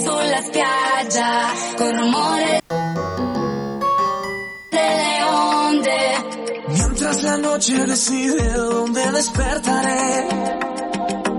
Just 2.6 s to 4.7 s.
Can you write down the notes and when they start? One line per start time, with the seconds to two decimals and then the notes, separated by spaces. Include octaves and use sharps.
2.70 E3
2.96 F#2
3.18 B1
3.35 C#2
3.81 C#5
3.98 G3
4.24 B5